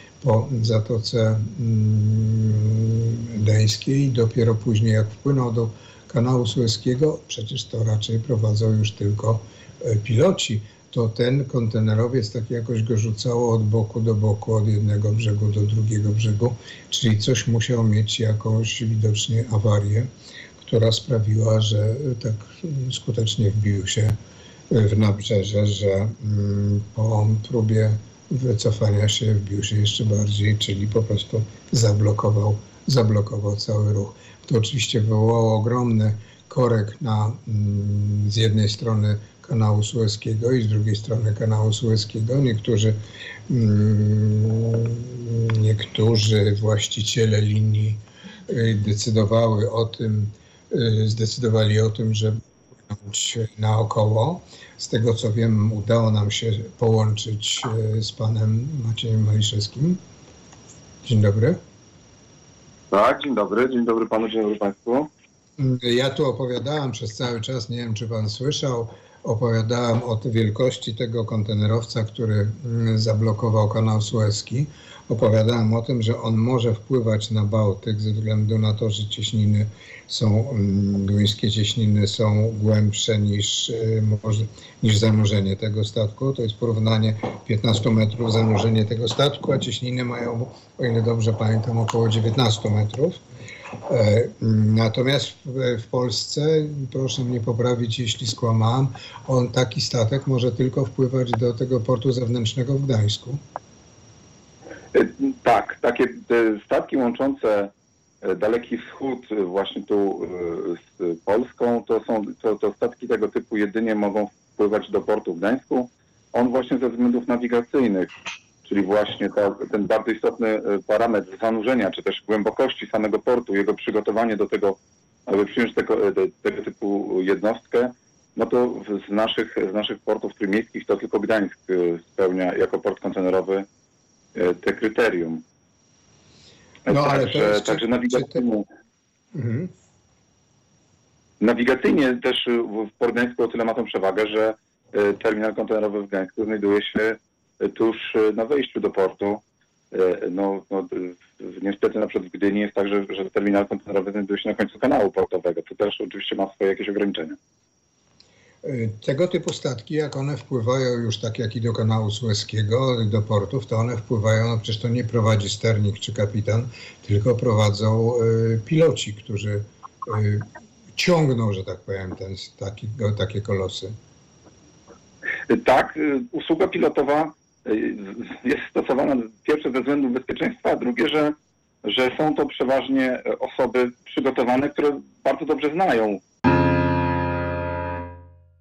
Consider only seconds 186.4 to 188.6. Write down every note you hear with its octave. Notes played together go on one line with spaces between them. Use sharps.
F2 C#3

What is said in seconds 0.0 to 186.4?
po Zatoce Gdańskiej i dopiero później jak wpłynął do kanału Suezkiego, przecież to raczej prowadzą już tylko e, piloci, to ten kontenerowiec tak jakoś go rzucało od boku do boku, od jednego brzegu do drugiego brzegu, czyli coś musiał mieć jakąś widocznie awarię, która sprawiła, że tak skutecznie wbił się w nabrzeże, że mm, po próbie wycofania się wbił się jeszcze bardziej, czyli po prostu zablokował, zablokował cały ruch. To oczywiście wywołało ogromny korek na, mm, z jednej strony kanału Suezkiego i z drugiej strony kanału Suezkiego. Niektórzy, mm, niektórzy właściciele linii y, decydowały o tym, y, zdecydowali o tym, że płynąć naokoło. Z tego co wiem, udało nam się połączyć y, z panem Maciejem Maliszewskim. Dzień dobry. Tak, dzień dobry. Dzień dobry panu, dzień dobry państwu. Ja tu opowiadałem przez cały czas, nie wiem czy pan słyszał, opowiadałem o wielkości tego kontenerowca, który mm, zablokował kanał Suezki. Opowiadałem o tym, że on może wpływać na Bałtyk ze względu na to, że cieśniny są, mm, duńskie cieśniny są głębsze niż, y, niż zanurzenie tego statku. To jest porównanie 15 metrów zanurzenie tego statku, a cieśniny mają, o ile dobrze pamiętam, około 19 metrów. E, natomiast w, Polsce, proszę mnie poprawić, jeśli skłamałem, on taki statek może tylko wpływać do tego portu zewnętrznego w Gdańsku. E, tak, takie statki łączące e, Daleki Wschód właśnie tu z Polską, to są to, to statki tego typu jedynie mogą wpływać do portu w Gdańsku. On właśnie ze względów nawigacyjnych czyli właśnie to, ten bardzo istotny e, parametr zanurzenia, czy też głębokości samego portu, jego przygotowanie do tego, aby przyjąć tego, e, tego typu jednostkę, no to z naszych, z naszych portów trójmiejskich to tylko Gdańsk e, spełnia jako port kontenerowy te kryterium. No, ale także, jest, także nawigacyjnie, mhm. nawigacyjnie też w Port Gdańsku o tyle ma tą przewagę, że terminal kontenerowy w Gdańsku znajduje się tuż e, na wejściu do portu. E, no, no, niestety na przykład w Gdyni jest tak, że, że terminal kontenerowy znajduje się na końcu kanału portowego. To też oczywiście ma swoje jakieś ograniczenia. E, tego typu statki, jak one wpływają już tak jak i do kanału Suezkiego, do portów, to one wpływają, no przecież to nie prowadzi sternik czy kapitan, tylko prowadzą y, piloci, którzy y, ciągną, że tak powiem, ten, taki, takie kolosy. Tak, usługa pilotowa jest stosowana pierwsze ze względów bezpieczeństwa, a drugie, że, że są to przeważnie osoby przygotowane, które bardzo dobrze znają